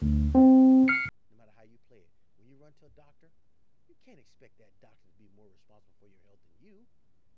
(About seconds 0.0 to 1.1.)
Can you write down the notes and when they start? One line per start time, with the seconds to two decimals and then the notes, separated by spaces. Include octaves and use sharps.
0.02 D2
0.35 C4
0.88 F6 C7 C#7